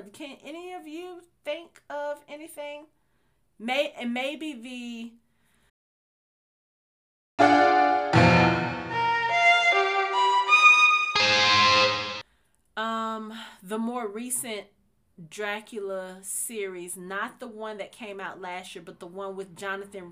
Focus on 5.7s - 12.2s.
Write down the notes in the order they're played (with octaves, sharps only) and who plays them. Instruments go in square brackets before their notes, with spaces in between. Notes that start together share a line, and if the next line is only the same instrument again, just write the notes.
[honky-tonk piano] D4 F4 G#4 D5 F#5
E2 B2 F3
[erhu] A#4
F5
G4
B5
D#6
[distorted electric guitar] G#4 C5